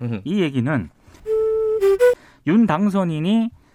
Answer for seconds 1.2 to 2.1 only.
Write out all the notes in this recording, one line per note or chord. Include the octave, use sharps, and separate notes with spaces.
A4
G4
B4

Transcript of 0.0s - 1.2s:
으흠. 이 얘기는